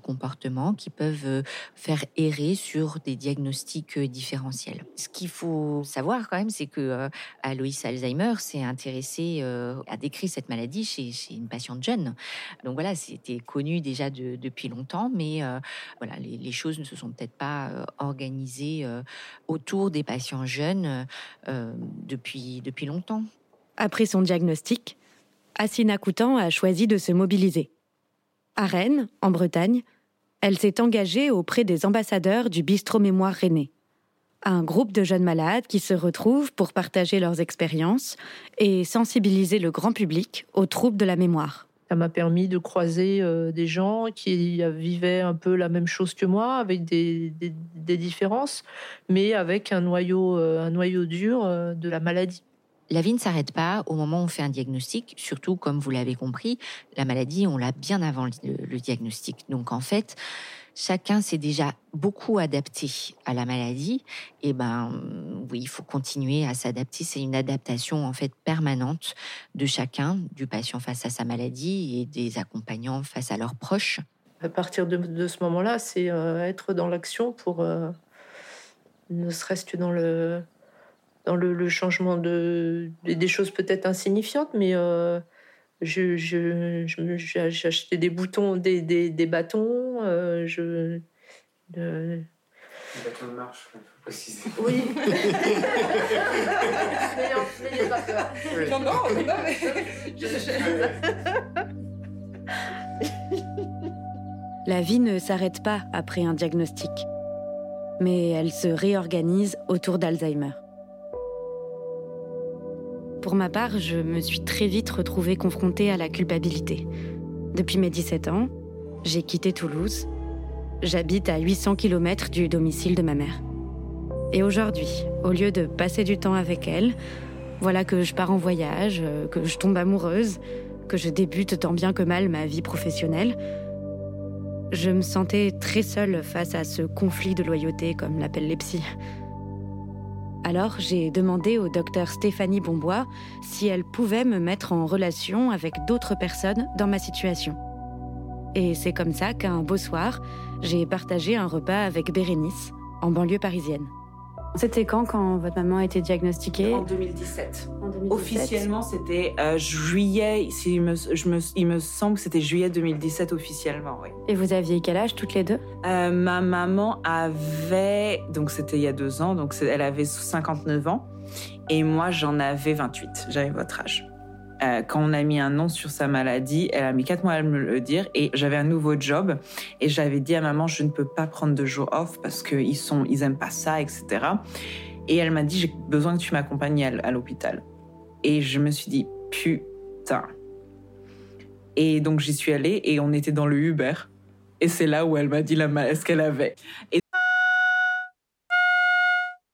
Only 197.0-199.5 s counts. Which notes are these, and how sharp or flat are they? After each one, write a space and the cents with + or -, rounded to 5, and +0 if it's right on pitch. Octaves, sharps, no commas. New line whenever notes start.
F#5 -15
F#5 -45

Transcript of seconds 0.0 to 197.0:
comportement qui peuvent faire errer sur des diagnostics différentiels. Ce qu'il faut savoir quand même, c'est que euh, Aloïs Alzheimer s'est intéressé, euh, a décrit cette maladie chez, une patiente jeune. Donc voilà, c'était connu déjà depuis longtemps, mais euh, voilà, les, choses ne se sont peut-être pas organisées autour des patients jeunes depuis, depuis longtemps. Après son diagnostic, Assina Coutan a choisi de se mobiliser. À Rennes, en Bretagne, elle s'est engagée auprès des ambassadeurs du bistrot Mémoire Rennais un groupe de jeunes malades qui se retrouvent pour partager leurs expériences et sensibiliser le grand public aux troubles de la mémoire. Ça m'a permis de croiser euh, des gens qui vivaient un peu la même chose que moi, avec des, différences, mais avec un noyau, euh, un noyau dur euh, de la maladie. La vie ne s'arrête pas au moment où on fait un diagnostic, surtout comme vous l'avez compris, la maladie, on l'a bien avant le diagnostic. Donc en fait, chacun s'est déjà beaucoup adapté à la maladie, et ben oui, il faut continuer à s'adapter. C'est une adaptation en fait permanente de chacun, du patient face à sa maladie et des accompagnants face à leurs proches. À partir de, ce moment-là, c'est euh, être dans l'action pour euh, ne serait-ce que dans le dans le, changement de, des choses peut-être insignifiantes, mais euh, je, j'ai acheté des boutons, des, des, des bâtons. Euh, je, de... Des bâtons de marche, il faut préciser. Oui. N'ayez pas peur. Non, non, non, mais. La vie ne s'arrête pas après un diagnostic, mais elle se réorganise autour d'Alzheimer. Pour ma part, je me suis très vite retrouvée confrontée à la culpabilité. Depuis mes 17 ans, j'ai quitté Toulouse. J'habite à 800 km du domicile de ma mère. Et aujourd'hui, au lieu de passer du temps avec elle, voilà que je pars en voyage, que je tombe amoureuse, que je débute tant bien que mal ma vie professionnelle, je me sentais très seule face à ce conflit de loyauté, comme l'appellent les psys. Alors j'ai demandé au docteur Stéphanie Bombois si elle pouvait me mettre en relation avec d'autres personnes dans ma situation. Et c'est comme ça qu'un beau soir, j'ai partagé un repas avec Bérénice, en banlieue parisienne. C'était quand quand votre maman a été diagnostiquée En 2017. Officiellement, c'était euh, juillet. il, me, je me, il me semble que c'était juillet 2017 officiellement, oui. Et vous aviez quel âge toutes les deux? Euh, Ma maman avait, donc c'était il y a deux ans, donc elle avait 59 ans, et moi j'en avais 28. J'avais votre âge. Euh, quand on a mis un nom sur sa maladie, elle a mis quatre mois à me le dire et j'avais un nouveau job et j'avais dit à maman je ne peux pas prendre de jours off parce qu'ils sont ils aiment pas ça etc. Et elle m'a dit j'ai besoin que tu m'accompagnes à l'hôpital. Et je me suis dit putain. Et donc j'y suis allée et on était dans le Uber et c'est là où elle m'a dit la ce qu'elle avait. Et